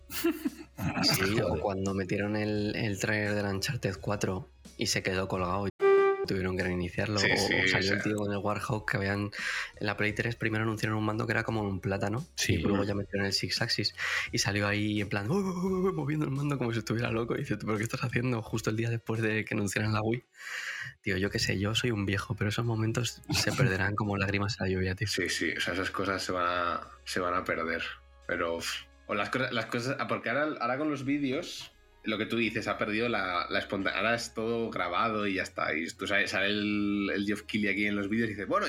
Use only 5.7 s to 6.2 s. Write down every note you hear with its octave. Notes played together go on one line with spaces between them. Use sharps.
G4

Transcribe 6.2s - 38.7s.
tuvieron que reiniciarlo. Sí, o, sí, o salió el tío con el Warhawk que habían. En la Play 3 primero anunciaron un mando que era como un plátano. Sí. Y luego ya metieron el Six Axis. Y salió ahí en plan, "Uh, uh, uh", moviendo el mando como si estuviera loco. Y dice, ¿pero qué estás haciendo? Justo el día después de que anunciaran la Wii. Tío, yo qué sé, yo soy un viejo, pero esos momentos se perderán como lágrimas en la lluvia, tío. Sí, sí, o sea, esas cosas se van a, se van a perder. Pero. O las cosas, las cosas. ah, Porque ahora, ahora con los vídeos, lo que tú dices, ha perdido la, la espontaneidad. Ahora es todo grabado y ya está. Y tú sabes, sale el, el Geoff Keighley aquí en los vídeos y dice, bueno,